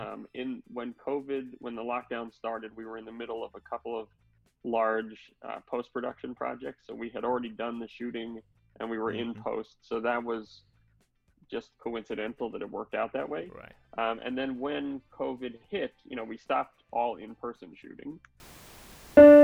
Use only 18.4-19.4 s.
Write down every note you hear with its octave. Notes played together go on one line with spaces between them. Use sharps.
D4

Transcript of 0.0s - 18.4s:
Um, in when COVID, when the lockdown started, we were in the middle of a couple of large uh, post production projects. So we had already done the shooting and we were mm-hmm. in post. So that was just coincidental that it worked out that way. Right. Um, and then when COVID hit, you know, we stopped all in person shooting.